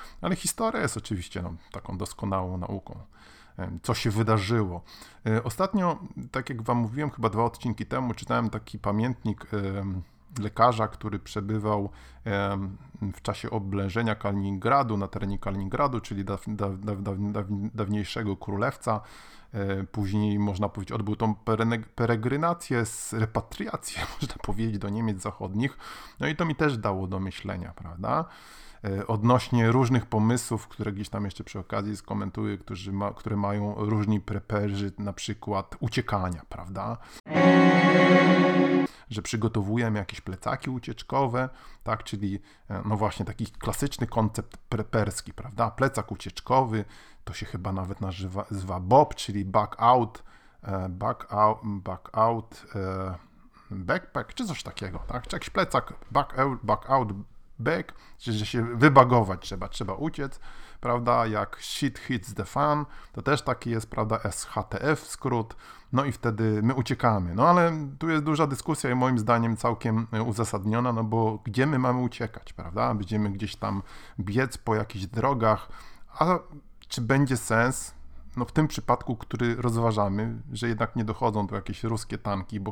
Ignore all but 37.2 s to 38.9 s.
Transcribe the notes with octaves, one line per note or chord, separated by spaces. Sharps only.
D#3 F3 F#3 C#4 F#4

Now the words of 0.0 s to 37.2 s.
ale historia jest oczywiście no, taką doskonałą nauką co się wydarzyło. E, ostatnio, tak jak Wam mówiłem, chyba dwa odcinki temu, czytałem taki pamiętnik lekarza, który przebywał w czasie oblężenia Kaliningradu, na terenie Kaliningradu, czyli daw, daw, daw, dawniejszego królewca. E, później, można powiedzieć, odbył tą peregrinację, repatriację, można powiedzieć, do Niemiec zachodnich. No i to mi też dało do myślenia, prawda? E, odnośnie różnych pomysłów, które gdzieś tam jeszcze przy okazji skomentuję, którzy ma, które mają różni preperzy, na przykład uciekania, prawda?